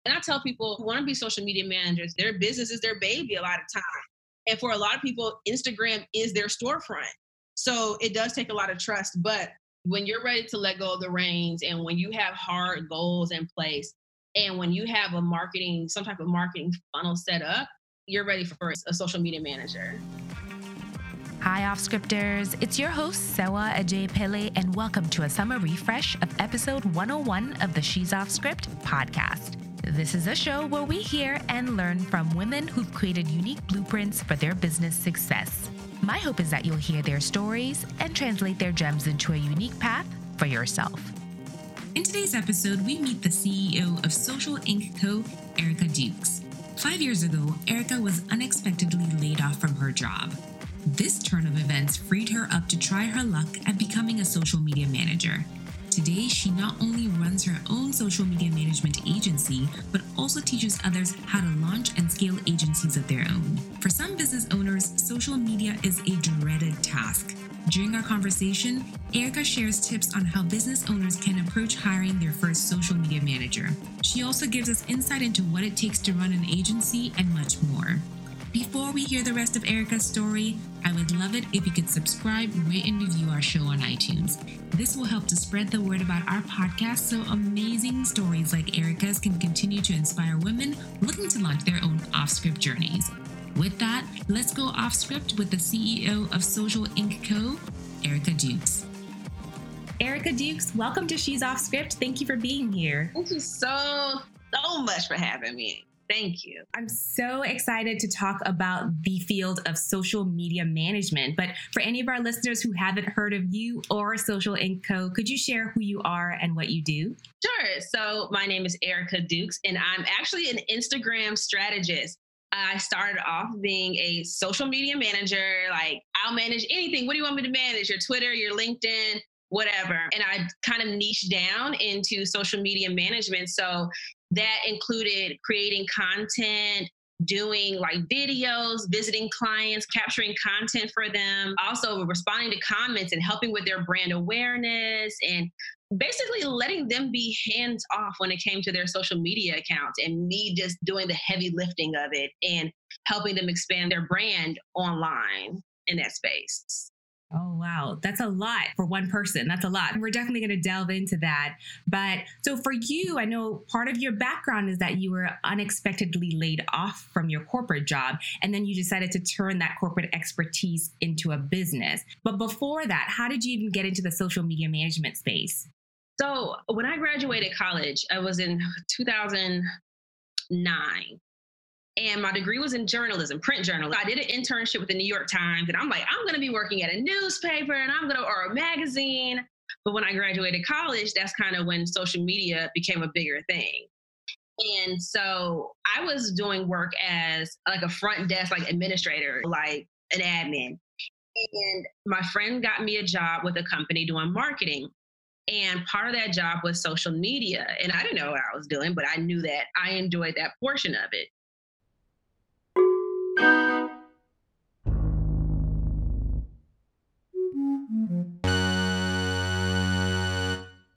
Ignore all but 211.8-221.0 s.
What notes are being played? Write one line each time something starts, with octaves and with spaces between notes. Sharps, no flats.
F#4 G#4
B3 D#4 G6
D1 G#1 D#2
F#4
C#4
A3
F3
F#2 F#6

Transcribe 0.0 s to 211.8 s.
And I tell people who want to be social media managers, their business is their baby a lot of time. And for a lot of people, Instagram is their storefront. So it does take a lot of trust. But when you're ready to let go of the reins and when you have hard goals in place and when you have a marketing, some type of marketing funnel set up, you're ready for a social media manager. Hi, off scripters. It's your host, Sewa Ajay Pele, and welcome to a summer refresh of episode 101 of the She's Off Script podcast. This is a show where we hear and learn from women who've created unique blueprints for their business success. My hope is that you'll hear their stories and translate their gems into a unique path for yourself. In today's episode, we meet the CEO of Social Ink Co., Erica Dukes. Five years ago, Erica was unexpectedly laid off from her job. This turn of events freed her up to try her luck at becoming a social media manager. Today, she not only runs her own social media management agency, but also teaches others how to launch and scale agencies of their own. For some business owners, social media is a dreaded task. During our conversation, Erica shares tips on how business owners can approach hiring their first social media manager. She also gives us insight into what it takes to run an agency and much more. Before we hear the rest of Erica's story, I would love it if you could subscribe, rate, and review our show on iTunes. This will help to spread the word about our podcast so amazing stories like Erica's can continue to inspire women looking to launch their own off script journeys. With that, let's go off script with the CEO of Social Ink Co., Erica Dukes. Erica Dukes, welcome to She's Off Script. Thank you for being here. Thank you so, so much for having me. Thank you. I'm so excited to talk about the field of social media management. But for any of our listeners who haven't heard of you or Social Ink Co., could you share who you are and what you do? Sure. So, my name is Erica Dukes, and I'm actually an Instagram strategist. I started off being a social media manager. Like, I'll manage anything. What do you want me to manage? Your Twitter, your LinkedIn, whatever. And I kind of niched down into social media management. So that included creating content, doing like videos, visiting clients, capturing content for them, also responding to comments and helping with their brand awareness and basically letting them be hands off when it came to their social media accounts and me just doing the heavy lifting of it and helping them expand their brand online in that space. Oh, wow. That's a lot for one person. That's a lot. We're definitely going to delve into that. But so for you, I know part of your background is that you were unexpectedly laid off from your corporate job, and then you decided to turn that corporate expertise into a business. But before that, how did you even get into the social media management space? So when I graduated college, I was in 2009 and my degree was in journalism, print journalism. I did an internship with the New York Times, and I'm like, I'm going to be working at a newspaper, and I'm going to or a magazine. But when I graduated college, that's kind of when social media became a bigger thing. And so I was doing work as like a front desk, like administrator, like an admin. And my friend got me a job with a company doing marketing. And part of that job was social media. And I didn't know what I was doing, but I knew that I enjoyed that portion of it.